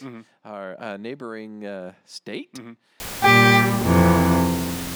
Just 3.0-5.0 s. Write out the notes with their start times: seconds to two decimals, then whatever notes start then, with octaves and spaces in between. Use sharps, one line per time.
3.23 A#2 G3 G4
3.84 F2 C3 E3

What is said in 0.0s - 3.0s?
Mm-hmm. Our uh, neighboring uh, state.